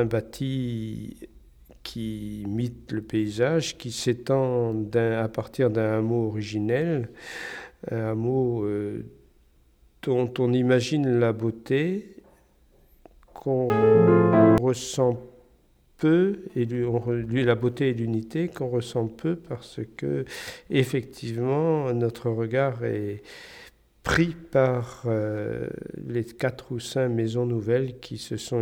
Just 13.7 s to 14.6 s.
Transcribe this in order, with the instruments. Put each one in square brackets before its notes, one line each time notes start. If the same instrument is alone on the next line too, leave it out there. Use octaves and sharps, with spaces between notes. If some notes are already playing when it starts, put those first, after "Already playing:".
Already playing: [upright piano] A2 G#4
A4
F3
F4
A2 E4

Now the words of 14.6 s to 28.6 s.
ressent peu, et la beauté et l'unité qu'on ressent peu parce que effectivement notre regard est pris par euh, les quatre ou cinq maisons nouvelles qui se sont